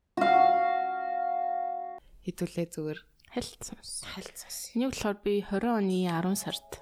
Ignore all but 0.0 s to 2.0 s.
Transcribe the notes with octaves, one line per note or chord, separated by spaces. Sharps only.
F#4 F5